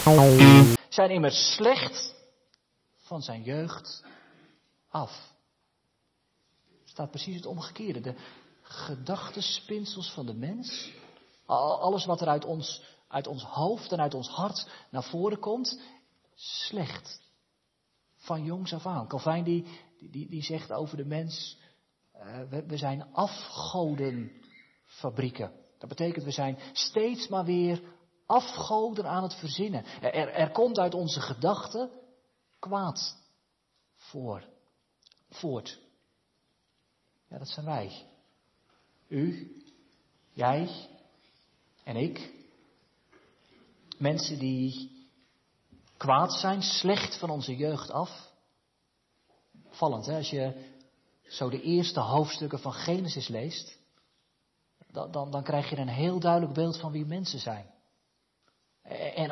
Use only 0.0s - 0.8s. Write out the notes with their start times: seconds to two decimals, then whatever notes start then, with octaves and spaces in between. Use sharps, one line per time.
0.06 D#3
0.18 C#3
0.29 C3
0.40 A#2 C#3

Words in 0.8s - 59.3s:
zijn immers slecht van zijn jeugd af. Er staat precies het omgekeerde. De gedachtespinsels van de mens, alles wat er uit ons uit ons hoofd en uit ons hart naar voren komt, slecht. Van jongs af aan. Calvijn die, die, die zegt over de mens, we, we zijn afgodenfabrieken. Dat betekent we zijn steeds maar weer afgoden aan het verzinnen. Er, er komt uit onze gedachten kwaad voor, voort. Ja, dat zijn wij. U, jij en ik. Mensen die kwaad zijn, slecht van onze jeugd af. Vallend, hè? Als je zo de eerste hoofdstukken van Genesis leest, dan, dan, dan krijg je een heel duidelijk beeld van wie mensen zijn. En